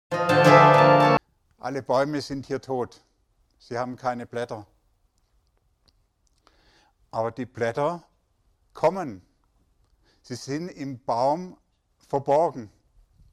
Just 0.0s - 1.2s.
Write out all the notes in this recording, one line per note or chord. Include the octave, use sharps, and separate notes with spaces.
F3 D#5
D3 F3 G5 A5
F3 D4 G#4 A4 B4 E5
A#3 A5
A#3 C#5 A5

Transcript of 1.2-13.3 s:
alle Bäume sind hier tot. Sie haben keine Blätter. Aber die Blätter kommen. Sie sind im Baum verborgen.